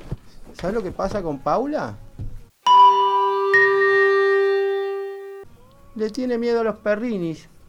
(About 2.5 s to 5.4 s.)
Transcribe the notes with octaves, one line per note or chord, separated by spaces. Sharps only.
G4 B5
A#6